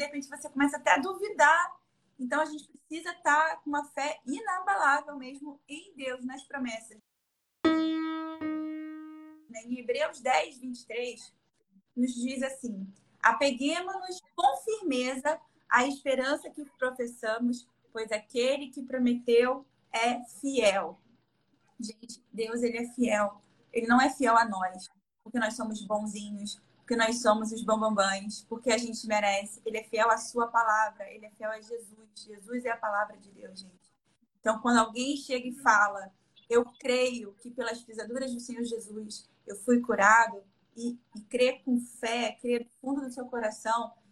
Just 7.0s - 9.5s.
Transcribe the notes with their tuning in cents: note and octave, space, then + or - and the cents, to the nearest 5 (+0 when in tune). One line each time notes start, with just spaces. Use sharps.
D#4 +45
D#4 +0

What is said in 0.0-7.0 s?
repente você começa até a duvidar. Então a gente precisa estar tá com uma fé inabalável mesmo em Deus, nas promessas.